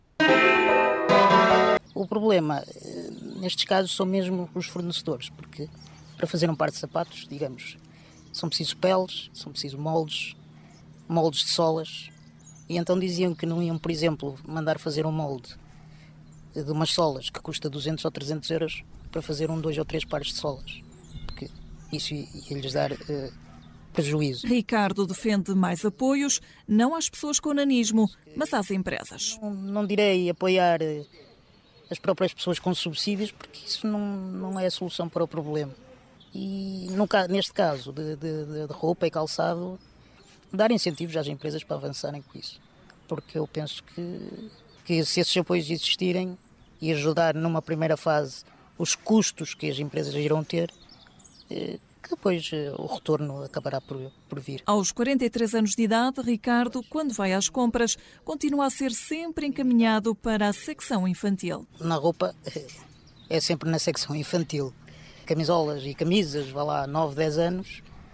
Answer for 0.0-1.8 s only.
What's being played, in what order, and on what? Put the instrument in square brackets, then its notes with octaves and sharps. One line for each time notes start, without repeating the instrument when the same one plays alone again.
[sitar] D#4
[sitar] A3 C4 [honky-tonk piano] E4 G4
[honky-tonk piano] F#4
F#4
B4 D#5
[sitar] G3 B3 [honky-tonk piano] C5 E5
[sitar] F#3 A3
[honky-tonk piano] D#5 F#5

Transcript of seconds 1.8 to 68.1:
O problema, eh, nestes casos, são mesmo os fornecedores, porque para fazer um par de sapatos, digamos, são precisos peles, são precisos moldes, moldes de solas, e então diziam que não iam, por exemplo, mandar fazer um molde de umas solas que custa 200 ou 300 euros para fazer um, dois ou três pares de solas, porque isso ia-lhes dar uh, prejuízo. Ricardo defende mais apoios, não às pessoas com nanismo, mas às empresas. Não, não direi apoiar eh, as próprias pessoas com subsídios, porque isso não, não é a solução para o problema. E no, neste caso de, de, de roupa e calçado, dar incentivos às empresas para avançarem com isso. Porque eu penso que, que se esses apoios existirem e ajudar numa primeira fase os custos que as empresas irão ter, que depois eh, o retorno acabará por, por vir. Aos 43 anos de idade, Ricardo, quando vai às compras, continua a ser sempre encaminhado para a secção infantil. Na roupa, é sempre na secção infantil camisolas e camisas, vá lá, 9, 10 anos,